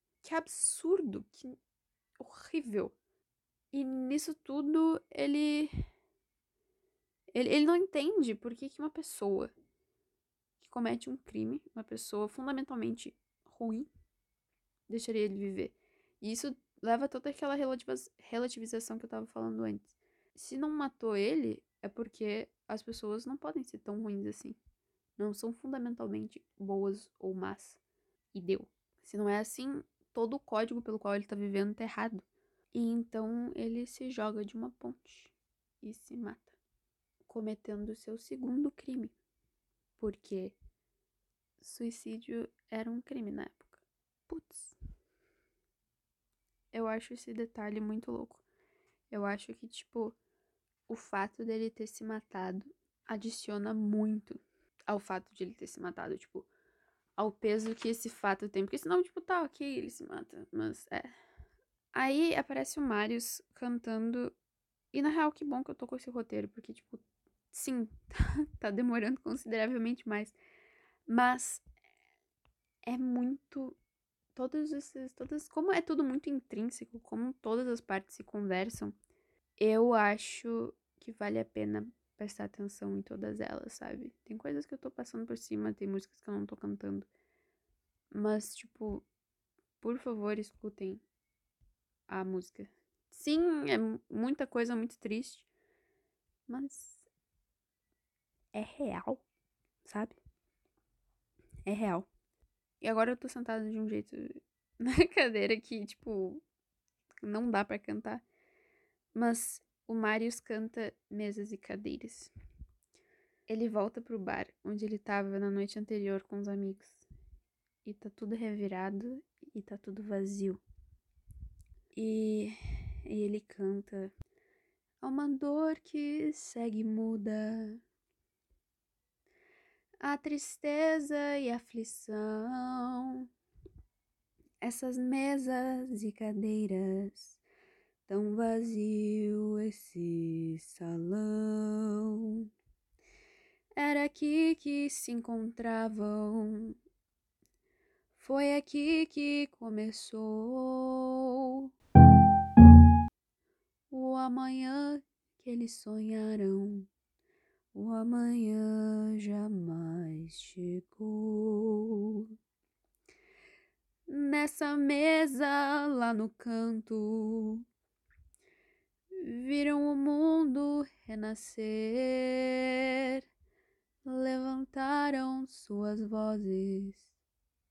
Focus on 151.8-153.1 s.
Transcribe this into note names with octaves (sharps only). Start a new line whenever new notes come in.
F2 C3 E3 G#3 G5
E2 C#3 F3 A#3 G#5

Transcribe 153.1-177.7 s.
o amanhã que eles sonharam, o amanhã jamais chegou. Nessa mesa lá no canto, viram o mundo renascer, levantaram suas vozes.